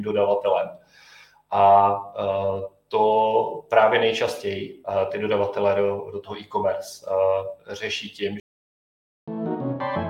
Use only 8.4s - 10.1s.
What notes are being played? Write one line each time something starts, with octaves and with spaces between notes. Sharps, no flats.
E3 A3
A#3 D#4 F#4
C3 C#4
C#5 D5 G5 A5 B5 C6
F2 E3 A3 E5 G#5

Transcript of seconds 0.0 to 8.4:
dodavatelem. A uh, to právě nejčastěji eh, ty dodavatelé do, do toho e-commerce eh, řeší tím,